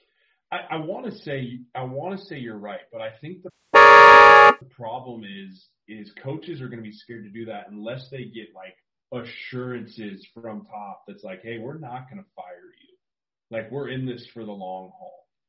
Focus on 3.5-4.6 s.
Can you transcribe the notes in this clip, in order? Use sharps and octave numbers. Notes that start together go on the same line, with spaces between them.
G#4 A#4 C#5 D5 G#5 A#5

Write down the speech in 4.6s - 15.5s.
problem is is coaches are going to be scared to do that unless they get like assurances from top that's like, hey, we're not going to fire you, like we're in this for the long haul.